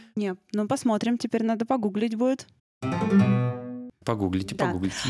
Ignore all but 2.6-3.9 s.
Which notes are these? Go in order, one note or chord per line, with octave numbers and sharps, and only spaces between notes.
C3
F3
A3
G3
B2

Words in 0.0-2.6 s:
Нет, ну посмотрим, теперь надо погуглить будет.